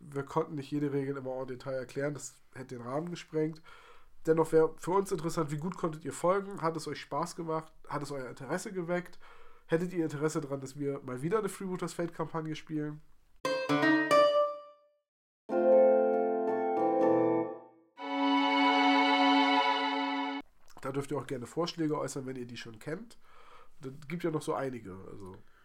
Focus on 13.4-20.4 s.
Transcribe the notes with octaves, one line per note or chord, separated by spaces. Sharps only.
C5
D3
D#4
D5
A3 C4 F4 C5
A4
F5
A4 G5 C#6
E3 C4
B2 E3 A4 D6
C#4 A4 F#5 B5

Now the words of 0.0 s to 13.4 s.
Wir konnten nicht jede Regel immer en Detail erklären, das hätte den Rahmen gesprengt. Dennoch wäre für uns interessant, wie gut konntet ihr folgen? Hat es euch Spaß gemacht? Hat es euer Interesse geweckt? Hättet ihr Interesse daran, dass wir mal wieder eine Freebooters Fate-Kampagne spielen?